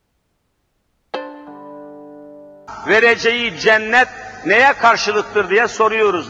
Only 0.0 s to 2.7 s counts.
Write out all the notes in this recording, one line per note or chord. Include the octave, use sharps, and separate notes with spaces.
D4 C5
D3 G3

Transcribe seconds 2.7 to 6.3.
vereceği cennet neye karşılıktır diye soruyoruz.